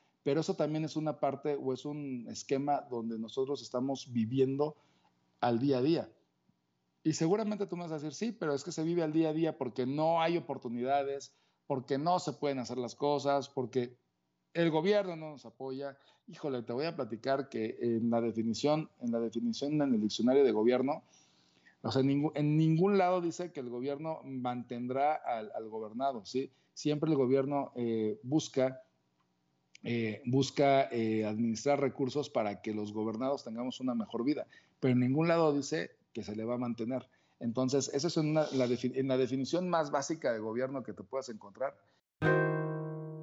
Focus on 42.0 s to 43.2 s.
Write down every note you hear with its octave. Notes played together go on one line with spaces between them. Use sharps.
D#3 E4 F#4 C5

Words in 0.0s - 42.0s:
Pero eso también es una parte o es un esquema donde nosotros estamos viviendo al día a día. Y seguramente tú me vas a decir, sí, pero es que se vive al día a día porque no hay oportunidades, porque no se pueden hacer las cosas, porque el gobierno no nos apoya. Híjole, te voy a platicar que en la definición, en la definición en el diccionario de gobierno, o sea, en ningún, lado dice que el gobierno mantendrá al, gobernado, ¿sí? Siempre el gobierno eh, busca, eh, busca eh, administrar recursos para que los gobernados tengamos una mejor vida, pero en ningún lado dice que se le va a mantener. Entonces, esa es una, la la definición más básica de gobierno que te puedas encontrar.